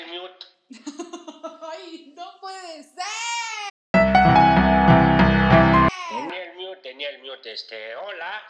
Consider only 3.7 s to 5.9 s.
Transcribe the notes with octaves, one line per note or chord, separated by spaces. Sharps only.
C2 E5
F#5
C3 E3
G#5
C2
C3 E3
C2
C3 E3
C6